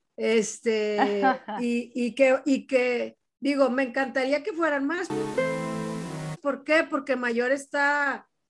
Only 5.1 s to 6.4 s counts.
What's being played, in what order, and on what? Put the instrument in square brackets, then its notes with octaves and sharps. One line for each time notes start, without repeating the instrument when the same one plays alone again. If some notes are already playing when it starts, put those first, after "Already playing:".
Already playing: [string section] C#3 G#3 D#4 F#4 A4
[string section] E3 A3 C4 E4 [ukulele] C5
[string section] D#3 F#3